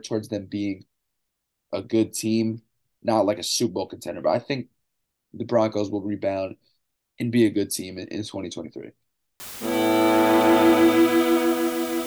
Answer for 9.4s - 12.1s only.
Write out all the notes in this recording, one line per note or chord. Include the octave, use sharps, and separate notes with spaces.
A2 B3 E4